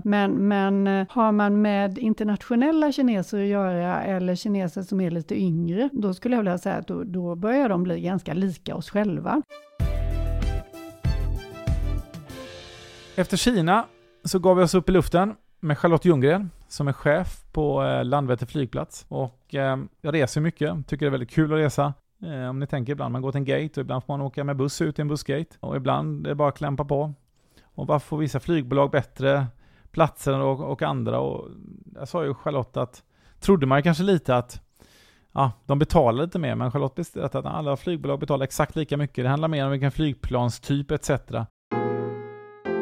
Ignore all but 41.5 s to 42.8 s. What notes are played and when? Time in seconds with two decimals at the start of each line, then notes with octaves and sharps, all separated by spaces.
41.71 A#2 G3 B3 G#4
42.65 F3 A3 C4 G4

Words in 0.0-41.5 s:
Men, men har man med internationella kineser att göra eller kineser som är lite yngre, då skulle jag vilja säga att då, då börjar de bli ganska lika oss själva. Efter Kina så gav vi oss upp i luften med Charlotte Ljunggren som är chef på eh, Landvetter flygplats. Och eh, jag reser mycket, tycker det är väldigt kul att resa. Eh, om ni tänker ibland, man går till en gate och ibland får man åka med buss ut i en bussgate. Och ibland är det bara att klämpa på. Och varför får vissa flygbolag bättre platser och, och andra? Och jag sa ju Charlotte att trodde man kanske lite att ja, de betalar lite mer, men Charlotte berättade att alla flygbolag betalar exakt lika mycket. Det handlar mer om vilken flygplanstyp etc.